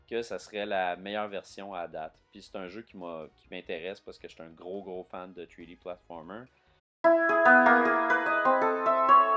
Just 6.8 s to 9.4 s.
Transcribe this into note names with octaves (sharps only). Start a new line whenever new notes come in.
E4
G#4
B3
A#3
G#4
B4
D#5
C4
A4
E5
C#5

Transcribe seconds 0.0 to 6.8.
ça serait la meilleure version à date. Puis c'est un jeu qui m'intéresse parce que je suis un gros gros fan de 3D platformer.